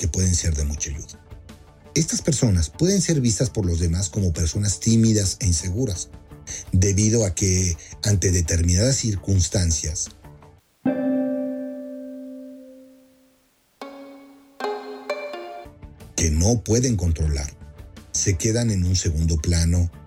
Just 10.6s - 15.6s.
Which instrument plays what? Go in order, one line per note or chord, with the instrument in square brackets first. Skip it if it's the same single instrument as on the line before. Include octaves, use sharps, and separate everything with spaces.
[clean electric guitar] C4 C5 D5
[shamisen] C#4
C4 G#4
D5
F4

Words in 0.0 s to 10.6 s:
que pueden ser de mucha ayuda. Estas personas pueden ser vistas por los demás como personas tímidas e inseguras, debido a que ante determinadas circunstancias